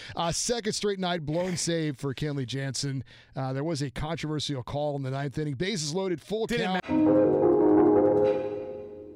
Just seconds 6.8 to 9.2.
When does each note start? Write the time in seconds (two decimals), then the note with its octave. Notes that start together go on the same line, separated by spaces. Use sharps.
6.88 C4 D#4
7.06 G#4 C5
7.24 F#4 A#4
7.42 F4 G#4
7.60 D#4 F#4
7.77 F4 G#4
7.95 G#4 C5
8.13 G#4 C5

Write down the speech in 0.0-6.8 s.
Uh, second straight night blown save for Kenley Jansen. Uh, there was a controversial call in the ninth inning. Bases loaded, full Didn't count.